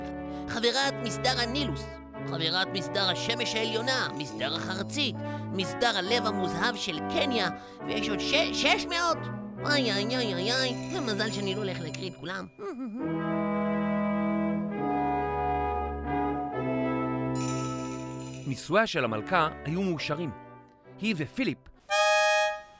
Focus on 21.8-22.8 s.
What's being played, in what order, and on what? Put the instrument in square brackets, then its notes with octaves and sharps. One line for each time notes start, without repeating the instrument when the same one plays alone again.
[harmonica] D#5 G#5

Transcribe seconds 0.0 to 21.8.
חברת מסדר הנילוס, חברת מסדר השמש העליונה, מסדר החרצית, מסדר הלב המוזהב של קניה, ויש עוד ש... שש מאות! איי איי איי איי איי, מזל שאני לא הולך להקריא את כולם. נישואיה של המלכה היו מאושרים. היא ופיליפ